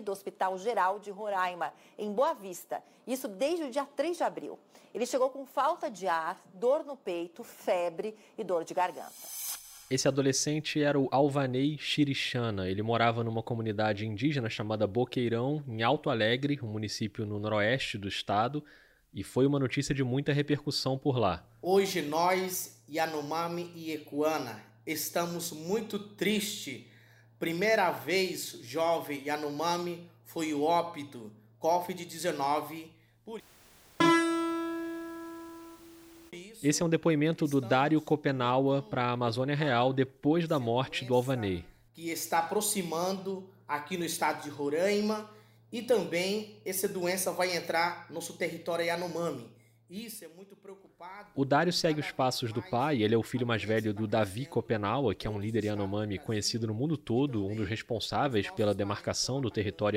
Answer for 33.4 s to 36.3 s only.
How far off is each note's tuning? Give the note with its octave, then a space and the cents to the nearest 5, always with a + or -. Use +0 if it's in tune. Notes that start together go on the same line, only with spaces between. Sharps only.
E4 +15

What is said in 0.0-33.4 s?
do Hospital Geral de Roraima, em Boa Vista. Isso desde o dia 3 de abril. Ele chegou com falta de ar, dor no peito, febre e dor de garganta. Esse adolescente era o Alvanei Chirichana. Ele morava numa comunidade indígena chamada Boqueirão, em Alto Alegre, um município no noroeste do estado, e foi uma notícia de muita repercussão por lá. Hoje nós, Yanomami e Ecuana, estamos muito tristes. Primeira vez jovem Yanomami foi o óbito Covid-19. Por